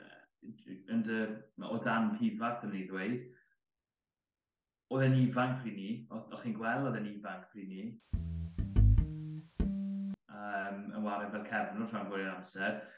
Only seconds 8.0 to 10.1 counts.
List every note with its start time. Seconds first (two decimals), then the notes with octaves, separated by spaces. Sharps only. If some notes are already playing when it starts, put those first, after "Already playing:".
8.13 E2
8.58 G2
8.76 G#1
8.98 D#3
9.60 G3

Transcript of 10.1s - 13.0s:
um, yn wario fel cefn o'r rhan fwy'r amser.